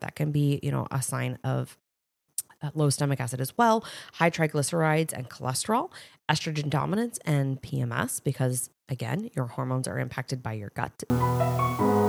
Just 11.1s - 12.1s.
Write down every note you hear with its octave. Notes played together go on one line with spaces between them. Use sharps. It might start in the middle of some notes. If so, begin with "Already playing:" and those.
Already playing: E2 B2 B3
B5
E5
C#6
G#2 G#3 B3 B5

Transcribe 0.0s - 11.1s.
That can be, you know, a sign of uh, low stomach acid as well, high triglycerides and cholesterol, estrogen dominance and PMS, because again, your hormones are impacted by your gut.